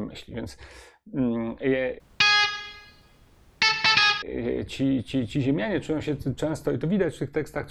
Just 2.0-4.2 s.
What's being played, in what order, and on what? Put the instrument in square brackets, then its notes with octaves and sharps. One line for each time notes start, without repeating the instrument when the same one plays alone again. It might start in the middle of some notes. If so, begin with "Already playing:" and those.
[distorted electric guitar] G#4
A4
A4
G#4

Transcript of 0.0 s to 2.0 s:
wymyślić, więc mm,